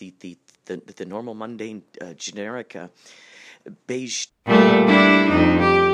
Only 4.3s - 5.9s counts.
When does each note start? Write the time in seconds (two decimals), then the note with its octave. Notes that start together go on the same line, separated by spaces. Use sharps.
4.46 A#2 G3 A3
4.85 G3 D4 E4
5.29 F2 D#4
5.60 G4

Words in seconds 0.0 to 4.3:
the the the, the normal, mundane, uh, generic, uh, beige,